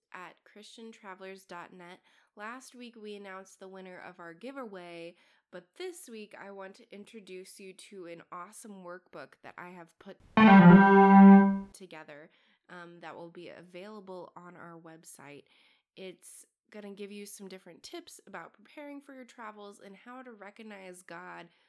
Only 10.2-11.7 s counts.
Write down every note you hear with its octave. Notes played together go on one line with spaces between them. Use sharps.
A3
G3
F3
G3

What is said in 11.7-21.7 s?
together um, that will be available on our website. It's going to give you some different tips about preparing for your travels and how to recognize God